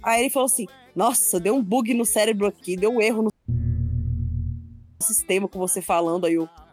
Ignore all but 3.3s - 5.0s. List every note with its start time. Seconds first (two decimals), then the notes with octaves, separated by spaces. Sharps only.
3.48 E1 A#2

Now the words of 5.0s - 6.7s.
sistema com você falando. Aí eu.